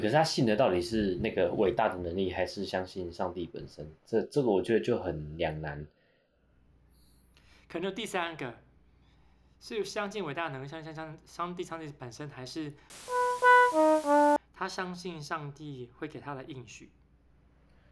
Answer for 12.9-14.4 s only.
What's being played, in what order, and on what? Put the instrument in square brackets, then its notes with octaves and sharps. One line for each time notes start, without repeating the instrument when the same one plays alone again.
[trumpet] B4
B4
D#4
D4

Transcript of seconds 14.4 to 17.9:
他相信上帝会给他的应许？